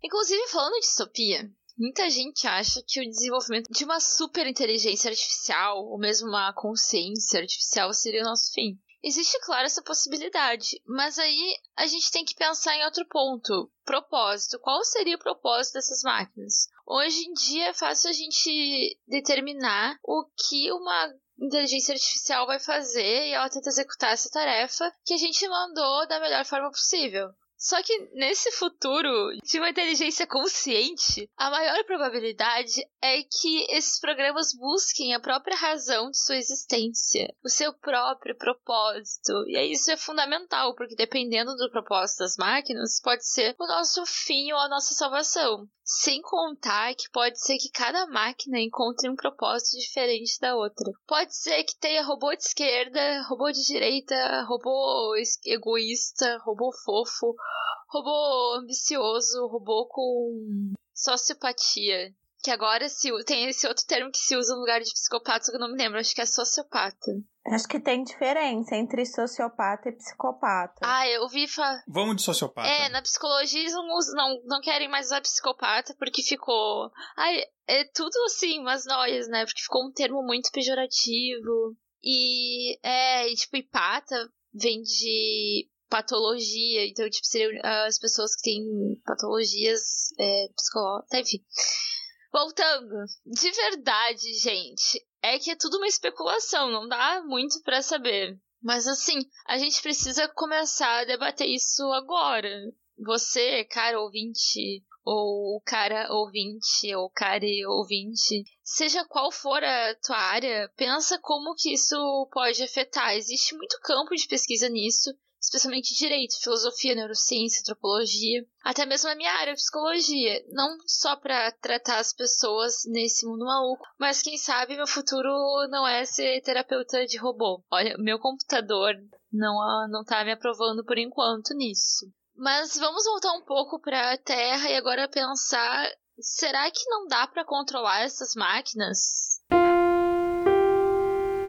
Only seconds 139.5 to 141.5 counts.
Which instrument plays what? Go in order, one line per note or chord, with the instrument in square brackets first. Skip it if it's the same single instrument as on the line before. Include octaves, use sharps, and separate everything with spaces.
[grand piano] F4
G4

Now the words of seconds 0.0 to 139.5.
Inclusive, falando de distopia, Muita gente acha que o desenvolvimento de uma super inteligência artificial, ou mesmo uma consciência artificial, seria o nosso fim. Existe, claro, essa possibilidade, mas aí a gente tem que pensar em outro ponto: propósito. Qual seria o propósito dessas máquinas? Hoje em dia é fácil a gente determinar o que uma inteligência artificial vai fazer e ela tenta executar essa tarefa que a gente mandou da melhor forma possível. Só que nesse futuro de uma inteligência consciente, a maior probabilidade é que esses programas busquem a própria razão de sua existência, o seu próprio propósito. E isso é fundamental, porque dependendo do propósito das máquinas, pode ser o nosso fim ou a nossa salvação. Sem contar que pode ser que cada máquina encontre um propósito diferente da outra. Pode ser que tenha robô de esquerda, robô de direita, robô egoísta, robô fofo, robô ambicioso, robô com sociopatia. Que agora se, tem esse outro termo que se usa no lugar de psicopata, que eu não me lembro, acho que é sociopata. Acho que tem diferença entre sociopata e psicopata. Ah, eu ouvi falar. Vamos de sociopata. É, na psicologia eles não, não, não querem mais usar psicopata porque ficou. Ai, é tudo assim, umas noias, né? Porque ficou um termo muito pejorativo. E, é, e, tipo, hipata vem de patologia, então, tipo, seriam as pessoas que têm patologias é, psicológicas, enfim. Voltando, de verdade, gente, é que é tudo uma especulação, não dá muito para saber. Mas assim, a gente precisa começar a debater isso agora. Você, cara ouvinte, ou cara ouvinte, ou cara ouvinte, seja qual for a tua área, pensa como que isso pode afetar. Existe muito campo de pesquisa nisso especialmente direito, filosofia, neurociência, antropologia, até mesmo na minha área, psicologia, não só para tratar as pessoas nesse mundo maluco, mas quem sabe meu futuro não é ser terapeuta de robô. Olha, meu computador não não tá me aprovando por enquanto nisso. Mas vamos voltar um pouco para a Terra e agora pensar, será que não dá para controlar essas máquinas?